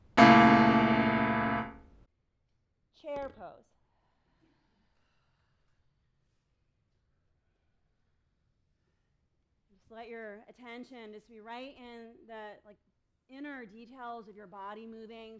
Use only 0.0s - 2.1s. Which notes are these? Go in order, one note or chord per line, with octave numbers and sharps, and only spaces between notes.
D#1 C#2 A3 A#3 E4